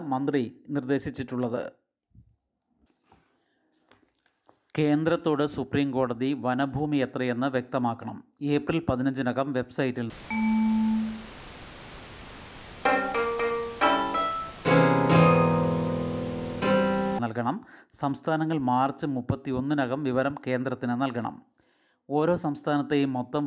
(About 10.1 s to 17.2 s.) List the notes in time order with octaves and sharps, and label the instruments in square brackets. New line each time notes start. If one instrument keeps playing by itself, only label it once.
[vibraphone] A3
[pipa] G3 C4 C#4
A#3
A#3
G3 C#4 E4 A4
E5
[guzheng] C3 E3 G#3 A#3 B3 C#4
E2 G#2 B2 A#3 C4 D#5
G3 C4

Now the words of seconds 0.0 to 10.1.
മന്ത്രി നിർദ്ദേശിച്ചിട്ടുള്ളത്. കേന്ദ്രത്തോട് സുപ്രീം കോടതി വനഭൂമി എത്രയെന്ന് വ്യക്തമാക്കണം. ഏപ്രിൽ പതിനഞ്ചിനകം വെബ്സൈറ്റിൽ